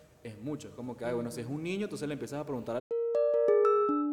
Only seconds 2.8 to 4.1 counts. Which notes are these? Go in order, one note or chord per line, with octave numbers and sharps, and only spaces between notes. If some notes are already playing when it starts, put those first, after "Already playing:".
A#4
D5
A#4
G#4
E6
D4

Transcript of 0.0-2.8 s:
es mucho. Es como que, ay, bueno, si es un niño, entonces le empiezas a preguntar a